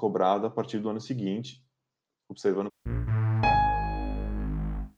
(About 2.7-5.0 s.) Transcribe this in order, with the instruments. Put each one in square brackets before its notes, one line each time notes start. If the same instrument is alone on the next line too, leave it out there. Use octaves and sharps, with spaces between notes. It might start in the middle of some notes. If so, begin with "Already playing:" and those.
[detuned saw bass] A#1
A2
[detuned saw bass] G#1 [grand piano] G#5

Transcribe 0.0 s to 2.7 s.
cobrada a partir do ano seguinte, observando,